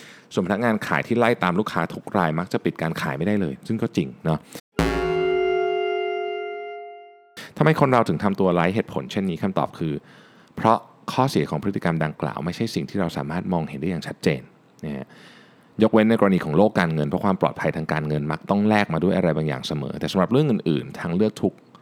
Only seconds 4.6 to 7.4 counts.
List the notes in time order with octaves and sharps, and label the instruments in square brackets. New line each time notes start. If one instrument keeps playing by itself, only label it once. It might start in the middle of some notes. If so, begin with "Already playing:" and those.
[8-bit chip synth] A1 [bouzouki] F#4 [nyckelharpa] G#4 F5